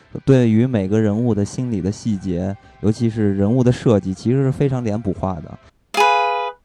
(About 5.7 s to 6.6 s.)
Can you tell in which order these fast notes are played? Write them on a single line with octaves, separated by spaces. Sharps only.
F5 G#4 B4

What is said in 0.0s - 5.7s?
对于每个人物的心理的细节，尤其是人物的设计，其实是非常脸谱化的。